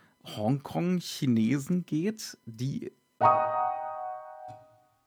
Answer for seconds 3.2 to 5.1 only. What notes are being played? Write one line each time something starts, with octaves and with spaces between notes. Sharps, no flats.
D#5 F#5 G5 A#5 C#6 D#6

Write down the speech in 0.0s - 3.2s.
Hongkong-Chinesen geht, die